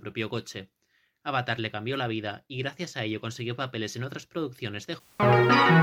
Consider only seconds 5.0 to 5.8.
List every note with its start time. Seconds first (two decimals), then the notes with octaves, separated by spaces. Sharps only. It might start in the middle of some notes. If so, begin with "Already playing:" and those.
5.20 B2 G#3
5.32 A#4
5.49 B3 C#4 A#4 A#5 B5
5.66 E3 F#4